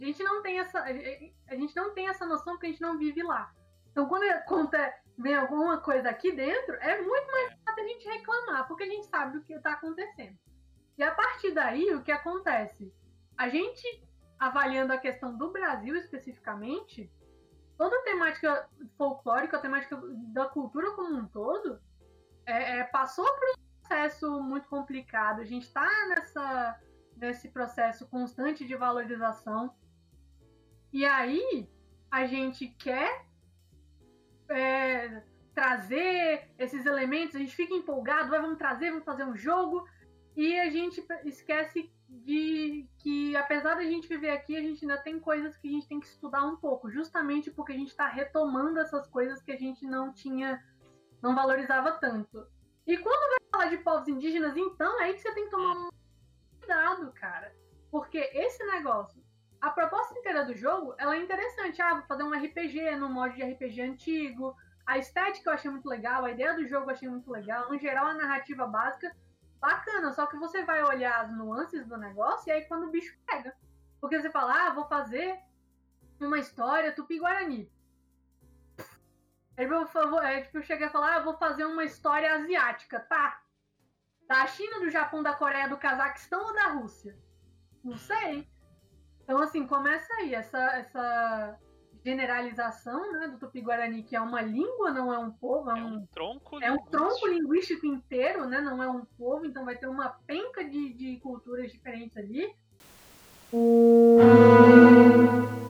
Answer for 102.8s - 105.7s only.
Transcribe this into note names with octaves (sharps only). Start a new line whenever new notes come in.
A#3
A2 B3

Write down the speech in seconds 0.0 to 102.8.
A gente não tem essa, a gente não tem essa noção porque a gente não vive lá. Então quando conta vem alguma coisa aqui dentro, é muito mais fácil a gente reclamar, porque a gente sabe o que está acontecendo. E a partir daí, o que acontece? A gente, avaliando a questão do Brasil especificamente, toda a temática folclórica, a temática da cultura como um todo, é, é, passou por um processo muito complicado. A gente está nessa nesse processo constante de valorização. E aí a gente quer é, trazer esses elementos, a gente fica empolgado, vamos trazer, vamos fazer um jogo, e a gente esquece de que, apesar da gente viver aqui, a gente ainda tem coisas que a gente tem que estudar um pouco, justamente porque a gente está retomando essas coisas que a gente não tinha, não valorizava tanto. E quando vai falar de povos indígenas, então, é aí que você tem que tomar um cuidado, cara. Porque esse negócio, a proposta inteira do jogo, ela é interessante. Ah, vou fazer um RPG no modo de RPG antigo. A estética eu achei muito legal, a ideia do jogo eu achei muito legal. No geral, a narrativa básica, bacana. Só que você vai olhar as nuances do negócio e aí quando o bicho pega. Porque você fala, ah, vou fazer uma história tupi-guarani. Aí eu, é, tipo, eu cheguei a falar, ah, vou fazer uma história asiática. Tá, da China, do Japão, da Coreia, do Cazaquistão ou da Rússia? Não sei. Então, assim, começa aí essa, essa generalização né, do Tupi-Guarani, que é uma língua, não é um povo. É, é um, tronco É um tronco linguístico inteiro, né? Não é um povo, então vai ter uma penca de, de culturas diferentes ali.